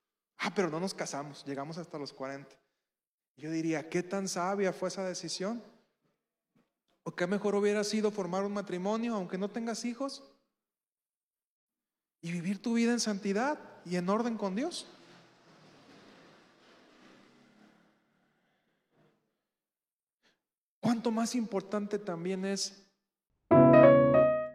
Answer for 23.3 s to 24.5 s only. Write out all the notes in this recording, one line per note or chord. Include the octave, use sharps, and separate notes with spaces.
E1 E2 C#3 E4
D#5
C#5
D#5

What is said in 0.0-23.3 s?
Ah, pero no nos casamos, llegamos hasta los 40. Yo diría, ¿qué tan sabia fue esa decisión? ¿O qué mejor hubiera sido formar un matrimonio aunque no tengas hijos? Y vivir tu vida en santidad y en orden con Dios. ¿Cuánto más importante también es